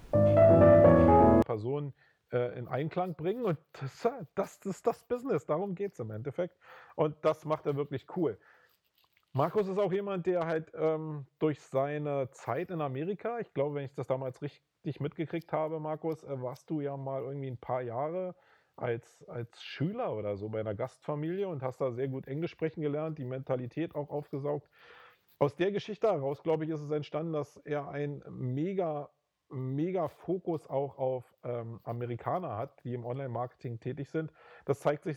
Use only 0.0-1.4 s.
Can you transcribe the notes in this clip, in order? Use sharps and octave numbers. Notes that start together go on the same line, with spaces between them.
G#1 D5
E5
F#2 E3 B3
D5
E2 C#5
G#4
B2 A3 E4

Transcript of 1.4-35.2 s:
Person äh, in Einklang bringen. Und das, das, das ist das Business, darum geht es im Endeffekt. Und das macht er wirklich cool. Markus ist auch jemand, der halt ähm, durch seine Zeit in Amerika, ich glaube, wenn ich das damals richtig mitgekriegt habe, Markus, äh, warst du ja mal irgendwie ein paar Jahre als, als Schüler oder so bei einer Gastfamilie und hast da sehr gut Englisch sprechen gelernt, die Mentalität auch aufgesaugt aus der Geschichte heraus, glaube ich, ist es entstanden, dass er ein mega, mega Fokus auch auf ähm, Amerikaner hat, die im Online-Marketing tätig sind. Das zeigt sich